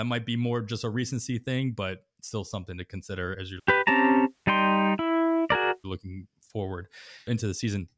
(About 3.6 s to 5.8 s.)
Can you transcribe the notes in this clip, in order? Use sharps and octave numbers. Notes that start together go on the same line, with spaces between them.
G4 B4
C4 C#4 G4 A5 A#5
G3 D#4 G5 C6
E4
F#4 G#4 A#4 D5